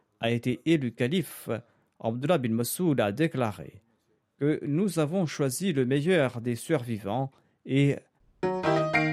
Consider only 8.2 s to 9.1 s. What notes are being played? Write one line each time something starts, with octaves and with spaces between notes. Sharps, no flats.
F#3
D#3 D#4 E4 G4
D#5
D#3 F5 A#6 C7 D7